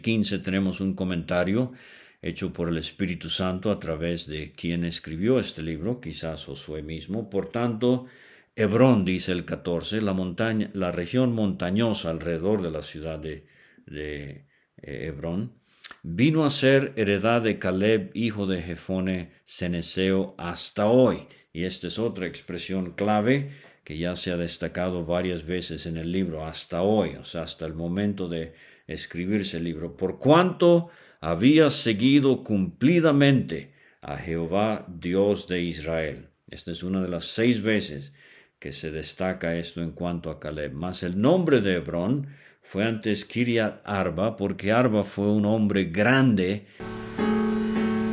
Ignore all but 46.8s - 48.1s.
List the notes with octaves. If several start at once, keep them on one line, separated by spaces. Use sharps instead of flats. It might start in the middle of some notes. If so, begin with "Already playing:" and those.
Already playing: A2 F#3 A3
A2 F#3 A3 G#4
A2 F#3 A3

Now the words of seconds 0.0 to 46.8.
15 tenemos un comentario hecho por el Espíritu Santo a través de quien escribió este libro, quizás Josué mismo. Por tanto, Hebrón, dice el 14, la, montaña, la región montañosa alrededor de la ciudad de, eh, Hebrón, vino a ser heredad de Caleb, hijo de Jefone Ceneseo, hasta hoy. Y esta es otra expresión clave que ya se ha destacado varias veces en el libro hasta hoy, o sea, hasta el momento de escribirse el libro, por cuanto había seguido cumplidamente a Jehová Dios de Israel. Esta es una de las seis veces que se destaca esto en cuanto a Caleb. Mas el nombre de Hebrón fue antes Kiriat Arba, porque Arba fue un hombre grande